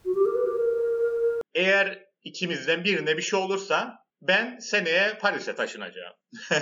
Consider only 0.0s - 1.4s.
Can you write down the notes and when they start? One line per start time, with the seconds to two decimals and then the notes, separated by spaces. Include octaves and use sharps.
0.05 F#4
0.15 G4
0.26 A#4
0.35 B4
0.46 A#4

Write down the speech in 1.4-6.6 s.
Eğer ikimizden birine bir şey olursa ben seneye Paris'e taşınacağım.